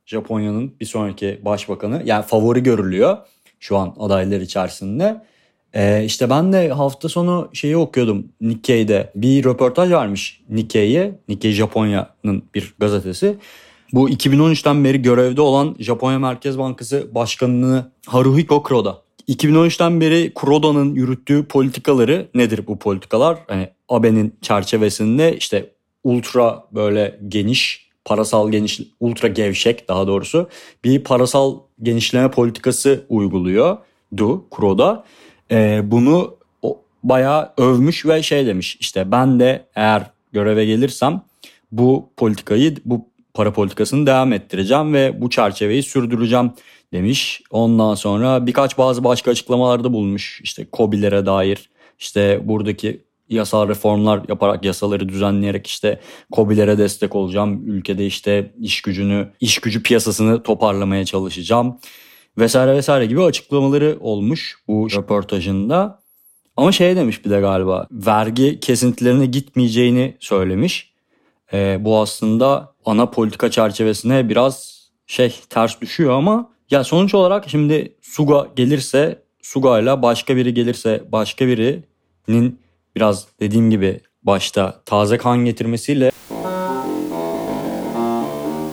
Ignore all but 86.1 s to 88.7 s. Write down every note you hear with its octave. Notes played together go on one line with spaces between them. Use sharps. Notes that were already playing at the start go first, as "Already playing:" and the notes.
A1
F#3
C3
F1
E2
A1
G#1
F#1
D#1
A#2
D2
D#2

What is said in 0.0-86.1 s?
Japonya'nın bir sonraki başbakanı. Yani favori görülüyor şu an adaylar içerisinde. Ee, işte ben de hafta sonu şeyi okuyordum Nikkei'de. Bir röportaj varmış Nikkei'ye. Nikkei Japonya'nın bir gazetesi. Bu 2013'ten beri görevde olan Japonya Merkez Bankası Başkanı'nı Haruhiko Kuroda. 2013'ten beri Kuroda'nın yürüttüğü politikaları nedir bu politikalar? Hani Abe'nin çerçevesinde işte ultra böyle geniş parasal geniş ultra gevşek daha doğrusu bir parasal genişleme politikası uyguluyor du Kuroda. Ee, bunu o, bayağı övmüş ve şey demiş işte ben de eğer göreve gelirsem bu politikayı bu para politikasını devam ettireceğim ve bu çerçeveyi sürdüreceğim demiş. Ondan sonra birkaç bazı başka açıklamalarda bulmuş. İşte COBİ'lere dair işte buradaki yasal reformlar yaparak yasaları düzenleyerek işte COBİ'lere destek olacağım. Ülkede işte iş gücünü, iş gücü piyasasını toparlamaya çalışacağım vesaire vesaire gibi açıklamaları olmuş bu röportajında. Ama şey demiş bir de galiba vergi kesintilerine gitmeyeceğini söylemiş. Ee, bu aslında ana politika çerçevesine biraz şey ters düşüyor ama ya sonuç olarak şimdi Suga gelirse Suga ile başka biri gelirse başka birinin biraz dediğim gibi başta taze kan getirmesiyle